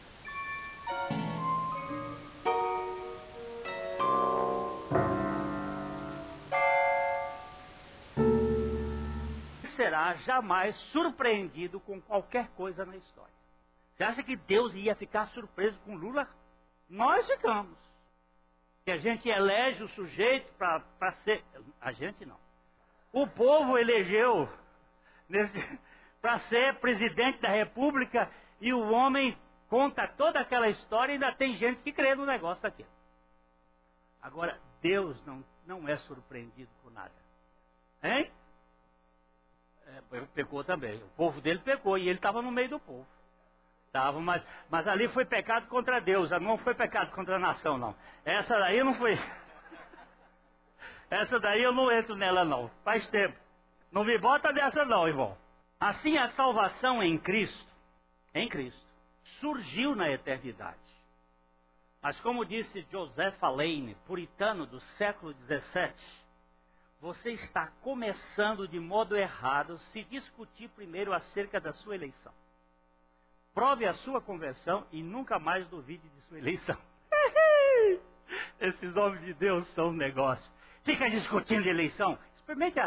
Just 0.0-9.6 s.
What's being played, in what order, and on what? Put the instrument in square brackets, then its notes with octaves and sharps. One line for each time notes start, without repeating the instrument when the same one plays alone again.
[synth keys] C#6 A6 D7
F4 C#5 F#5 A#5
B2 D3 E3 G#3 A3 C#4
C6
C#5 D#6
A#2 D4
[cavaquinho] F#4 A#4 D#5 D#6
[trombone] A#3
[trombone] F#3 [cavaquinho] E5 A#5
[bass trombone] C2 [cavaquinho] C6 D6
[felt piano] G1 C2
[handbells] C#5 F5 F#5 A5 D6 C7
[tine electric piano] D2 [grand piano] A#2 A4